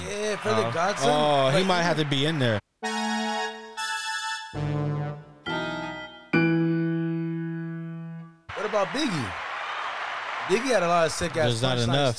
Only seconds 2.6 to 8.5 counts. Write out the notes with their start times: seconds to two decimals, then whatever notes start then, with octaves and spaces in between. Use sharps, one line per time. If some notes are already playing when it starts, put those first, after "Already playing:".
2.82 A3 F#5 G#5 A#5 G#6 A#6
3.77 A5 E6 F#6 G#6 A6
4.53 G#1 D3
5.46 B1 E3 D#4 G#5 A5 F6 B6 G7
6.33 E3 F#6 D7